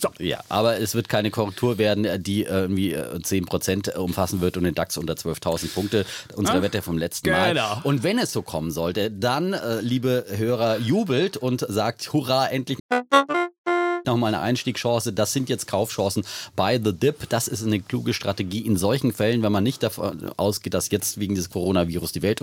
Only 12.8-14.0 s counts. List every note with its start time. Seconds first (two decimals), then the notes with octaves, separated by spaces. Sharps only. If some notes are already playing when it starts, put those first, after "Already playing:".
12.91 B3
13.13 C#4
13.29 D4
13.34 F4
13.67 F4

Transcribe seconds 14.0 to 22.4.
nochmal eine Einstiegschance. Das sind jetzt Kaufchancen bei The Dip. Das ist eine kluge Strategie. In solchen Fällen, wenn man nicht davon ausgeht, dass jetzt wegen des Coronavirus die Welt